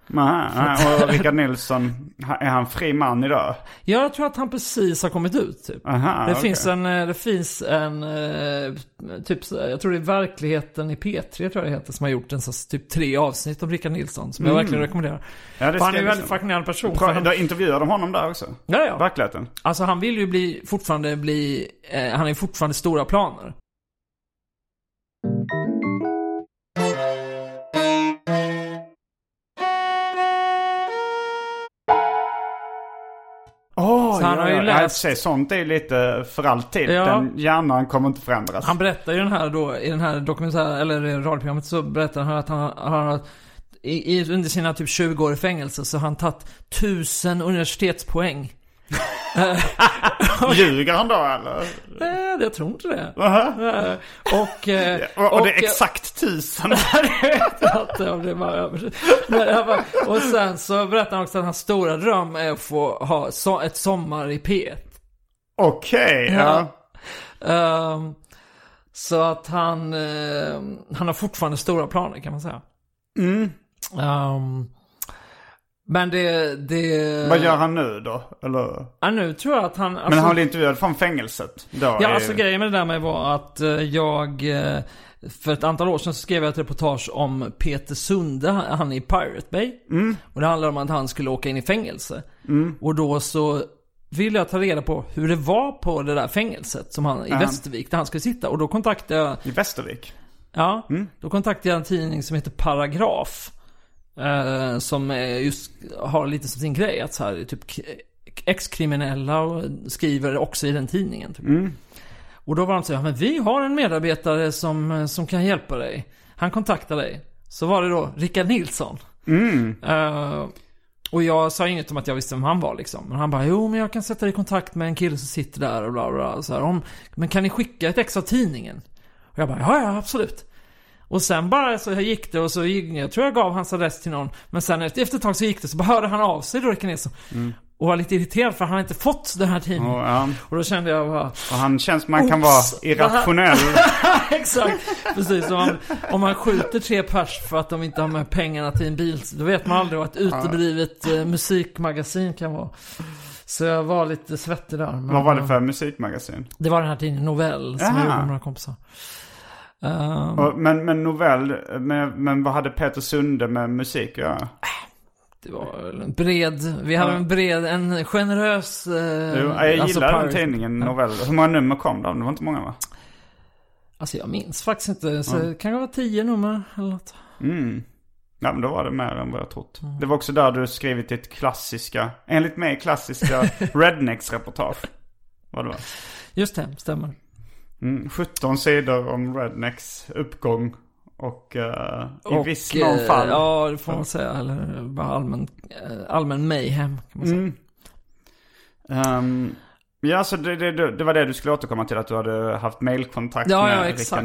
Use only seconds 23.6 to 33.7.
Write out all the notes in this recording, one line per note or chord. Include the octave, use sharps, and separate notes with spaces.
A#2 C#3 G3 A#3
D#3 G4 E5 B5 A#6
A3 A#3 C#4 E4
A#2 G3 D4 C#6 C7
E4 G#4 F#5
F3 A4
C3
D#3 D#4
E3
F#4
F#4
A#4
A4 F5 F#5 G#5 A#5 B5